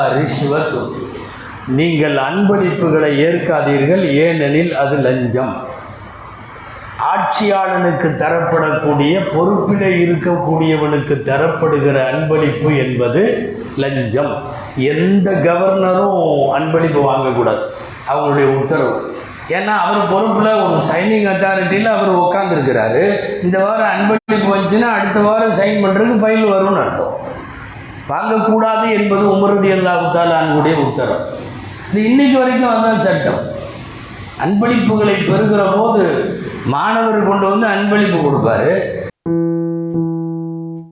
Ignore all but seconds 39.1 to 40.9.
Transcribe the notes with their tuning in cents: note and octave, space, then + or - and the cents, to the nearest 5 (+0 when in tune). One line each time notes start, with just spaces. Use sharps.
E3 +25
E3 +0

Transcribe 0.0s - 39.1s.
நீங்கள் அன்பளிப்புகளை ஏற்காதீர்கள் ஏனெனில் அது லஞ்சம். ஆட்சியாளனுக்கு தரப்படக்கூடிய பொறுப்பிலே இருக்கக்கூடியவனுக்கு தரப்படுகிற அன்பளிப்பு என்பது லஞ்சம். எந்த கவர்னரும் அன்பளிப்பு வாங்கக்கூடாது. அவங்களுடைய உத்தரவு. ஏன்னா அவர் பொறுப்பில் ஒரு சைனிங் அத்தாரிட்டியில் அவர் உட்காந்துருக்கிறாரு இந்த வாரம் அன்பளிப்பு வந்துச்சுன்னா அடுத்த வாரம் சைன் பண்ணுறதுக்கு ஃபைல் வரும்னு அர்த்தம். வாங்கக்கூடாது என்பது உமரதி அல்லா உத்தாலானுடைய உத்தரவு. இது இன்னைக்கு வரைக்கும் அதுதான் சட்டம். அன்பளிப்புகளை பெறுகிற போது மாணவர் கொண்டு வந்து அன்பளிப்பு கொடுப்பாரு.